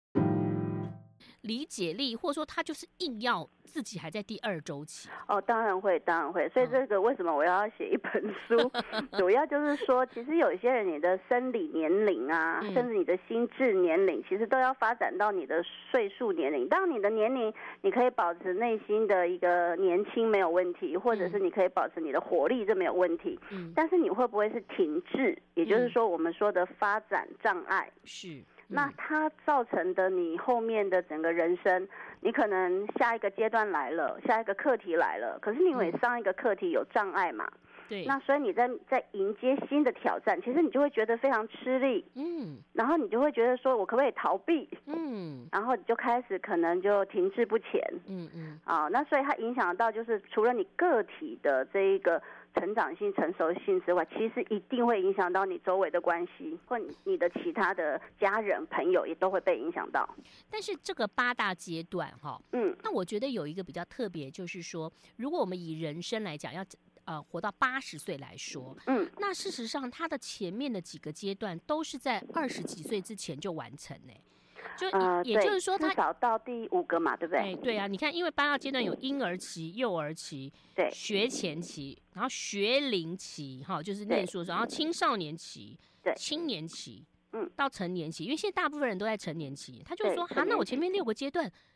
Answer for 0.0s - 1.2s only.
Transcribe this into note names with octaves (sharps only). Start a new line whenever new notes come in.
A2 D#3 F3 G3